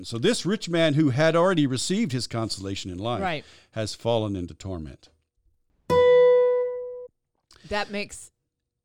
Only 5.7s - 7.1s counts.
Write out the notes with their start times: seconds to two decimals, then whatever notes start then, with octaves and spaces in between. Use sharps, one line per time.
5.90 B4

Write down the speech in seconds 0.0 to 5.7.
Right. So this rich man who had already received his consolation in life right. has fallen into torment.